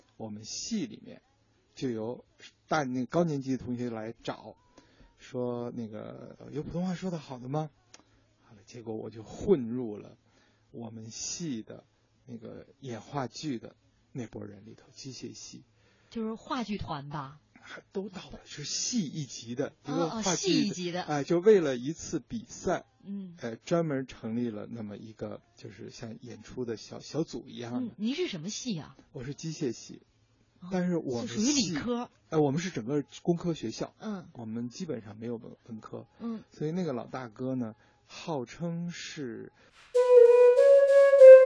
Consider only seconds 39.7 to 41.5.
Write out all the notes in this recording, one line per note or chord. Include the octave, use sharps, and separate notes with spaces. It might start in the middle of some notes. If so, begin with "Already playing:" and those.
B4
A#4
B4
C#5
C#5
C5